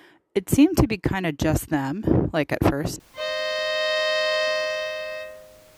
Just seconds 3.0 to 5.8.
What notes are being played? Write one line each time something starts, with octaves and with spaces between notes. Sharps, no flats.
C5 D#5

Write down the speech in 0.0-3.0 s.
it seemed to be kind of just them, like at first.